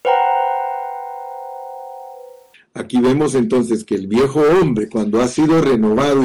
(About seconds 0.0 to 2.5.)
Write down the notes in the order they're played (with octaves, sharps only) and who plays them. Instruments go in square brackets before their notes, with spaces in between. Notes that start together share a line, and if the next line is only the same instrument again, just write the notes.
[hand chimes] B4 C5 F#5 G5 A#5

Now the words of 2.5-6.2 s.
Aquí vemos entonces que el viejo hombre, cuando ha sido renovado